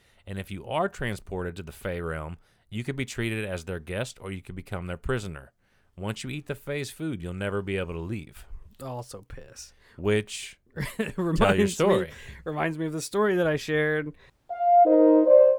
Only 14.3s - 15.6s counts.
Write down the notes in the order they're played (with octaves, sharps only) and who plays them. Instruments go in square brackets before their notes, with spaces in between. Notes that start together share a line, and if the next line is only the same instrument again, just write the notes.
[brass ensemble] F5
D#4 A#4 C5 D#5
C5 D5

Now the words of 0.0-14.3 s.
And if you are transported to the Fey realm, you could be treated as their guest or you could become their prisoner. Once you eat the Fey's food, you'll never be able to leave. Also piss. Which reminds tell your story. Me, reminds me of the story that I shared